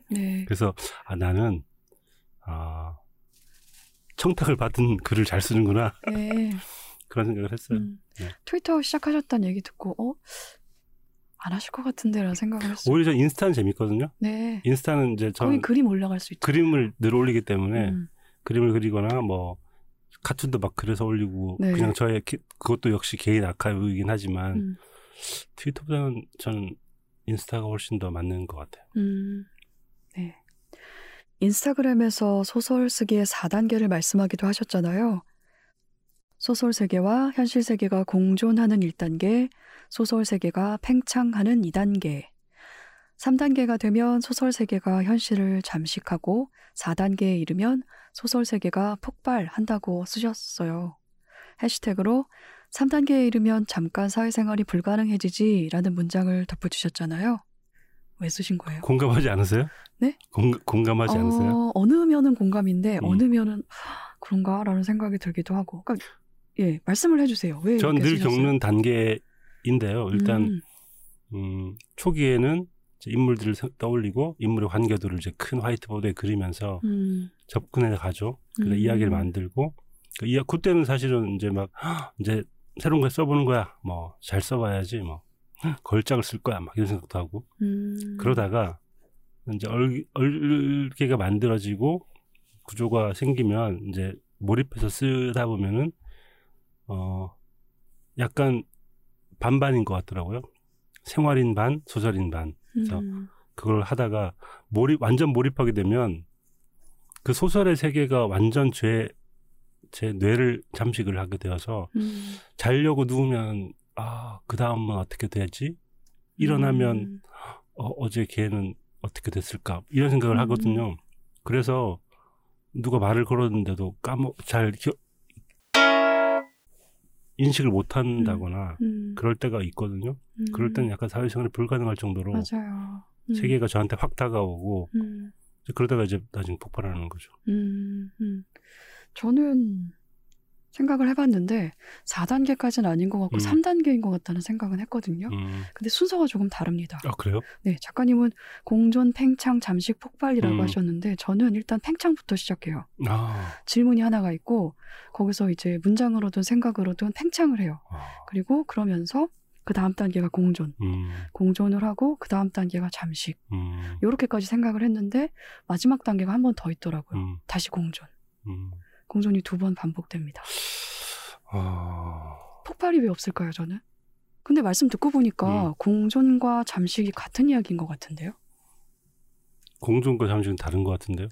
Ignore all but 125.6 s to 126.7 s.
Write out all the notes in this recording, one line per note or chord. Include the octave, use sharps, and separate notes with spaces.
C#4 E4 A#4 D#5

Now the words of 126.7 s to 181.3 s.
인식을 못 한다거나 음, 그럴 때가 있거든요. 음. 그럴 때는 약간 사회생활이 불가능할 정도로 맞아요. 음, 세계가 저한테 확 다가오고 음, 그러다가 이제 나중에 폭발하는 거죠. 음, 음. 저는 생각을 해봤는데 4단계까지는 아닌 것 같고 음. 3단계인 것 같다는 생각은 했거든요. 음. 근데 순서가 조금 다릅니다. 아, 그래요? 네, 작가님은 공존, 팽창, 잠식, 폭발이라고 음. 하셨는데 저는 일단 팽창부터 시작해요. 아, 질문이 하나가 있고 거기서 이제 문장으로든 생각으로든 팽창을 해요. 아, 그리고 그러면서 그 다음 단계가 공존, 음, 공존을 하고 그 다음 단계가 잠식. 음, 요렇게까지 생각을 했는데 마지막 단계가 한 번 더 있더라고요. 음, 다시 공존. 음. 공존이 두 번 반복됩니다. 아, 폭발이 왜 없을까요, 저는? 근데 말씀 듣고 보니까 음. 공존과 잠식이 같은 이야기인 것 같은데요? 공존과 잠식은 다른 것 같은데요?